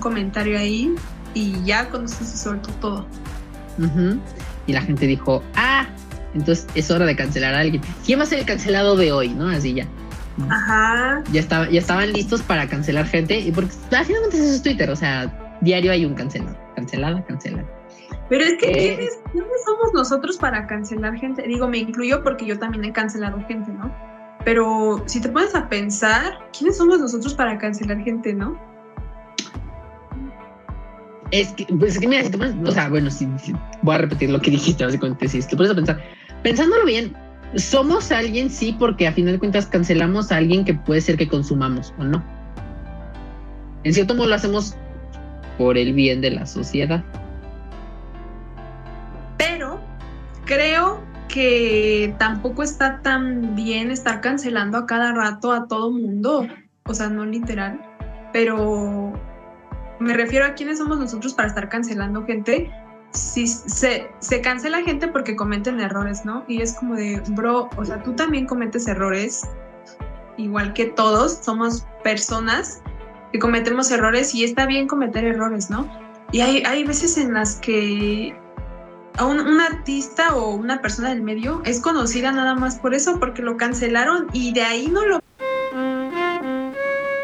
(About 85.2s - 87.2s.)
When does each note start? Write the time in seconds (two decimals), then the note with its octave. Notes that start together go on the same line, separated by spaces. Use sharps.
85.41 C5
85.75 C4
86.14 F4
86.45 C4
86.77 C#5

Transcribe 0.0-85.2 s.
comentario ahí y ya cuando se soltó todo. Y la gente dijo, ah, entonces es hora de cancelar a alguien. ¿Quién va a ser el cancelado de hoy? ¿No? Así ya. Ajá. Ya, estaba, ya estaban listos para cancelar gente. Y porque finalmente eso es Twitter. O sea, diario hay un cancelado. Cancelada, cancelada. Pero es que, eh, ¿quiénes, somos nosotros para cancelar gente? Digo, me incluyo porque yo también he cancelado gente, ¿no? Pero si te pones a pensar, ¿quiénes somos nosotros para cancelar gente, no? Es que, pues es que mira, si te pones, o sea, bueno, si, voy a repetir lo que dijiste básicamente, si te pones a pensar, pensándolo bien, somos alguien, sí, porque a final de cuentas cancelamos a alguien que puede ser que consumamos o no. En cierto modo lo hacemos por el bien de la sociedad. Pero creo que tampoco está tan bien estar cancelando a cada rato a todo mundo. O sea, no literal. Pero me refiero a quiénes somos nosotros para estar cancelando gente. Si se, se cancela gente porque cometen errores, ¿no? Y es como de, bro, o sea, tú también cometes errores, igual que todos, somos personas que cometemos errores y está bien cometer errores, ¿no? Y hay, hay veces en las que a un, un, artista o una persona del medio es conocida nada más por eso, porque lo cancelaron y de ahí no lo